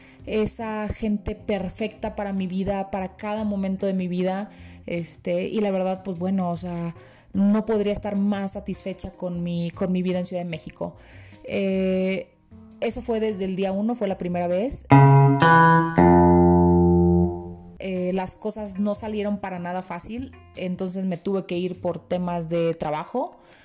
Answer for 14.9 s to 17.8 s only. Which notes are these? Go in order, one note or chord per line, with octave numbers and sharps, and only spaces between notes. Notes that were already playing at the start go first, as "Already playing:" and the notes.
C#3
E3
F2